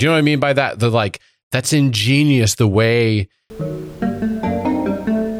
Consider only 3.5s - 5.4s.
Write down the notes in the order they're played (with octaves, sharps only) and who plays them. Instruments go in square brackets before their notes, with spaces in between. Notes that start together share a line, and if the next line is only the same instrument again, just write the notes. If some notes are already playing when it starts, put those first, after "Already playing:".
Already playing: [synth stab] A3
D#3 F#3
G1 G3 A#3
A3
F#3 A#3 D4
F#2
C4 D#4
F#2 G3
A3